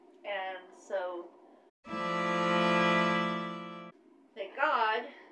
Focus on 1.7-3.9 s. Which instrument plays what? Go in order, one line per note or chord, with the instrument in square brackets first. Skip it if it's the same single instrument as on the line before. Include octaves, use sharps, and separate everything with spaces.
[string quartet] F3 A3 E4 D5 E5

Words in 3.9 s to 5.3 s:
thank God,